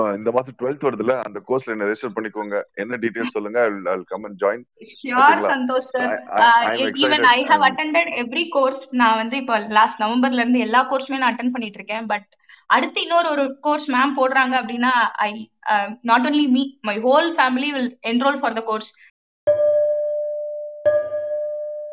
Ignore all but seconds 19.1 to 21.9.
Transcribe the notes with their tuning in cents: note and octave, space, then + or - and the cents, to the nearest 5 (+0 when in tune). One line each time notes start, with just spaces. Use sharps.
D5 +25
D5 +35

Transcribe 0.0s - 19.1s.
இந்த மாசம் டுவெல்த் வருதுல அந்த கோர்ஸ்ல என்ன ரெஜிஸ்டர் பண்ணிக்கோங்க. என்ன டீடைல்ஸ் சொல்லுங்க ஐ கம் அண்ட் ஜாயின் ஓகேங்களா? Santhosh sir even I have attended every course நான் வந்து இப்போ லாஸ்ட் நவம்பர்ல இருந்து எல்லா கோர்ஸுமே நான் அட்டன் பண்ணிட்டு இருக்கேன். பட் அடுத்து இன்னொரு ஒரு கோர்ஸ் மேம் போடுறாங்க அப்படின்னா I not only me my whole family will enrol for the course